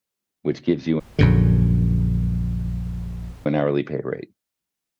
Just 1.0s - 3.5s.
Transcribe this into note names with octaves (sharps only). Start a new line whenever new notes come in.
A#1 F#2 D3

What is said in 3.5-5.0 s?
an hourly pay rate.